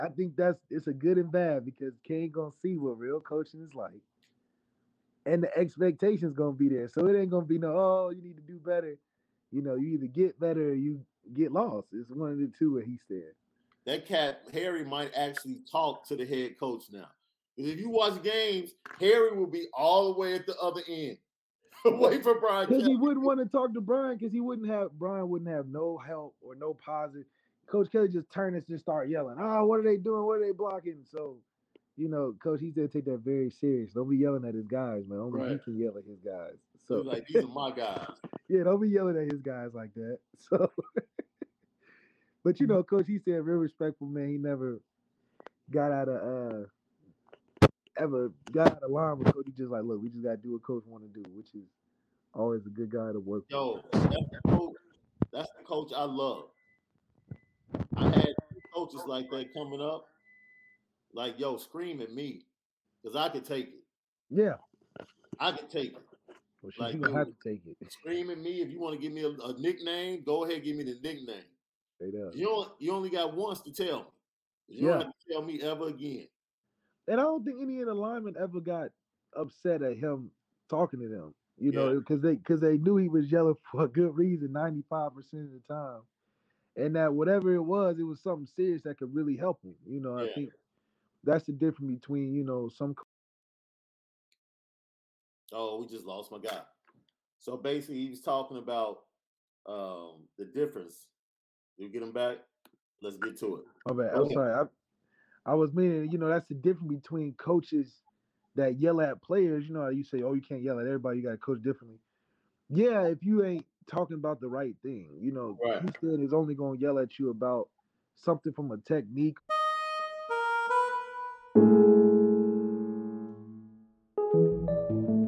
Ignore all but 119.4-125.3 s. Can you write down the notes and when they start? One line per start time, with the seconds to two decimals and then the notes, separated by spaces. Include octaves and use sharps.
119.50 D#5
120.30 A#4
120.70 B4
121.55 A2 G#3
124.18 G#4
124.34 E3
124.51 A#1
124.68 D5
124.90 A2
125.08 A3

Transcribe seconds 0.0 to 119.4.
I think that's it's a good and bad because Cain gonna see what real coaching is like, and the expectations gonna be there. So it ain't gonna be no. Oh, you need to do better. You know, you either get better or you get lost. It's one of the two where he stands. that cat Harry might actually talk to the head coach now. Because if you watch games, Harry will be all the way at the other end, away from Brian Because he wouldn't want to talk to Brian because he wouldn't have Brian wouldn't have no help or no positive. Coach Kelly just turn and just start yelling. Oh, what are they doing? What are they blocking? So, you know, Coach, he's gonna take that very serious. Don't be yelling at his guys, man. Only he can yell at his guys. So So like these are my guys. yeah, don't be yelling at his guys like that. So, but you know, Coach, he said real respectful man. He never got out of uh ever got out of line with Coach. He just like, look, we just gotta do what Coach want to do, which is always a good guy to work with. Yo, that's the coach. That's the coach I love. I had coaches like that coming up. Like, yo, scream at me. Because I could take it. Yeah. I could take it. Well, Like, you have to take it. Scream at me. If you want to give me a, a nickname, go ahead, give me the nickname. You don't you only got once to tell me. You Yeah. don't have to tell me ever again. And I don't think any of the linemen ever got upset at him talking to them. You know, Yeah. because they because they knew he was yelling for a good reason 95% of the time. And that whatever it was, it was something serious that could really help him. You know, I think that's the difference between, you know, some Oh, we just lost my guy. So basically, he was talking about um, the difference. You get him back. Let's get to it. Go I'm sorry. I, I was meaning, you know, that's the difference between coaches that yell at players. You know how you say, oh, you can't yell at everybody, you got to coach differently. Yeah, if you ain't talking about the right thing, you know, Right. Hiestand is only going to yell at you about something from a technique